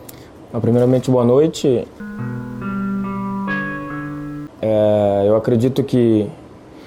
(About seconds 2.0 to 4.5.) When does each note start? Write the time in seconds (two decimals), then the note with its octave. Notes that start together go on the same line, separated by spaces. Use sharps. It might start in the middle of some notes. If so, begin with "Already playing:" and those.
Already playing: G#3 A#4
2.19 B2
2.62 G3
3.04 G3
3.47 D3 B4 C#5
3.90 D3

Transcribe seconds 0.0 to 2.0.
Primeiramente, boa noite.